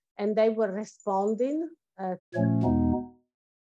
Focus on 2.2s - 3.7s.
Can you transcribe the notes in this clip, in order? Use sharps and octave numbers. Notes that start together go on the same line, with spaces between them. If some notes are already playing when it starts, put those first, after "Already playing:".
A#2 F3 A3 C#4 C#5
E2 B2 G#3 B3 D#4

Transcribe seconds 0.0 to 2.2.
and they were responding uh,